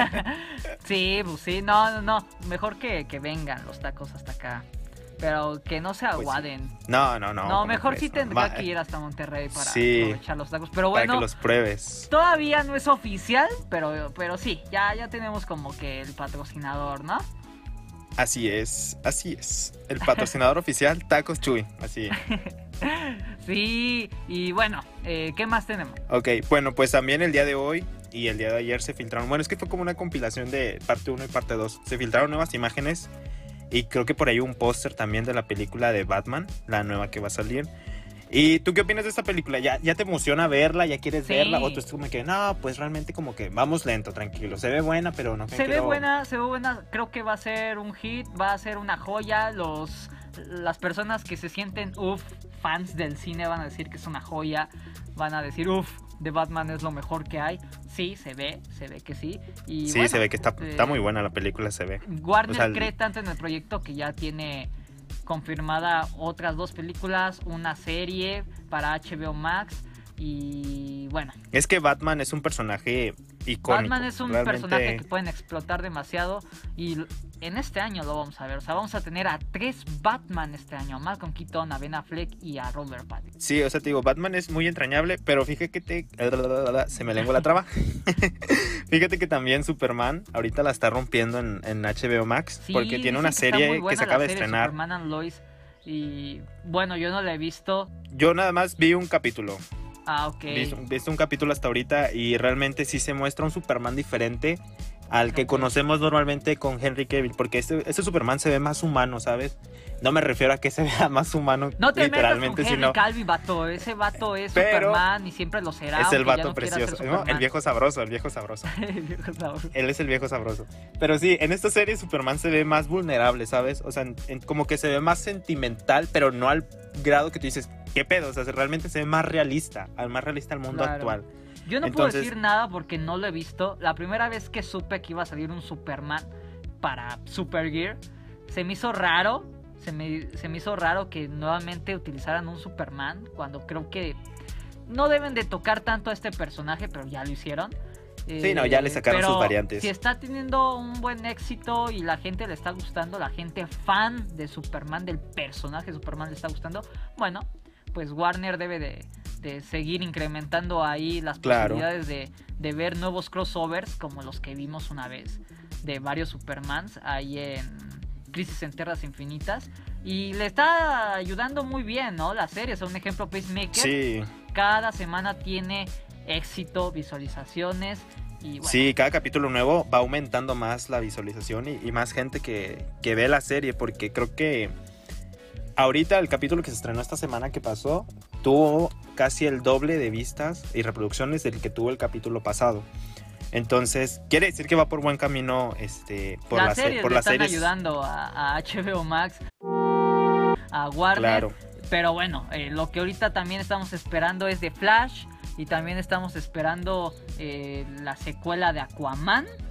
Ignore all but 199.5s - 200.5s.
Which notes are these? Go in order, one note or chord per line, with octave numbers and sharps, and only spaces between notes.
F3 A#3 G4 A#4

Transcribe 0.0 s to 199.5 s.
sí, pues sí, no, no, no. Mejor que, que vengan los tacos hasta acá. Pero que no se Pues sí. aguaden. No, no, no. No, ¿cómo mejor sí tendría que ir hasta Monterrey para Sí. aprovechar los tacos. Pero Para bueno, que los pruebes. todavía no es oficial, pero, pero sí, ya, ya tenemos como que el patrocinador, ¿no? Así es, así es. El patrocinador oficial, Tacos Chuy. Así. Sí, y bueno, eh, ¿qué más tenemos? Ok, bueno, pues también el día de hoy y el día de ayer se filtraron. Bueno, es que fue como una compilación de parte 1 y parte 2. Se filtraron nuevas imágenes y creo que por ahí un póster también de la película de Batman, la nueva que va a salir. ¿Y tú qué opinas de esta película? ¿Ya, ya te emociona verla? ¿Ya quieres Sí. verla? ¿O tú estás como que, no, pues realmente como que vamos lento, tranquilo. Se ve buena, pero no me Se ve buena, se ve buena. Creo que va a ser un hit, va a ser una joya. Los las personas que se sienten uff, fans del cine van a decir que es una joya. Van a decir uff, The Batman es lo mejor que hay. Sí, se ve, se ve que sí. Y Sí, bueno, se ve que está, eh, está muy buena la película, se ve. Warner O sea, cree tanto en el proyecto que ya tiene confirmada otras dos películas, una serie para HBO Max y bueno, Es que Batman es un personaje icónico. Batman es un realmente- personaje que pueden explotar demasiado y en este año lo vamos a ver. O sea, vamos a tener a tres Batman este año: a Malcolm Keaton, a Ben Affleck y a Robert Pattinson. Sí, o sea, te digo, Batman es muy entrañable, pero fíjate que te... Se me lengua la traba. fíjate que también Superman ahorita la está rompiendo en, en HBO Max, Sí, porque tiene una que serie que se acaba de estrenar. Superman and Lois. Y bueno, yo no la he visto. Yo nada más vi un capítulo, Ah, ok. vi, vi un capítulo hasta ahorita y realmente sí se muestra un Superman diferente al que conocemos normalmente con Henry Cavill, porque este, este Superman se ve más humano, ¿sabes? No me refiero a que se vea más humano No te metas literalmente, con Henry sino... Calvin, vato. Ese vato es Pero Superman y siempre lo será. Es el vato no precioso, ¿no? El viejo sabroso, el viejo sabroso. El viejo sabor. Él es el viejo sabroso. Pero sí, en esta serie Superman se ve más vulnerable, ¿sabes? O sea, en- en- como que se ve más sentimental, pero no al grado que tú dices, ¿qué pedo? O sea, se- realmente se ve más realista, al más realista al mundo Claro. actual. Yo no puedo decir nada porque no lo he visto. La primera vez que supe que iba a salir un Superman para Supergear, se me hizo raro. Se me, se me hizo raro que nuevamente utilizaran un Superman cuando creo que no deben de tocar tanto a este personaje, pero ya lo hicieron. Sí, no, ya le sacaron pero sus variantes. Si está teniendo un buen éxito y la gente le está gustando, la gente fan de Superman, del personaje de Superman le está gustando, bueno, pues Warner debe de, de seguir incrementando ahí las Claro. posibilidades de, de ver nuevos crossovers como los que vimos una vez de varios Supermans ahí en Crisis en Tierras Infinitas. Y le está ayudando muy bien, ¿no? La serie, es un ejemplo Pacemaker. Sí, Cada semana tiene éxito, visualizaciones y bueno. sí, cada capítulo nuevo va aumentando más la visualización y, y más gente que, que ve la serie, porque creo que ahorita el capítulo que se estrenó esta semana que pasó tuvo casi el doble de vistas y reproducciones del que tuvo el capítulo pasado. Entonces, quiere decir que va por buen camino este, por las la se- series por le las están series. ayudando a, a HBO Max,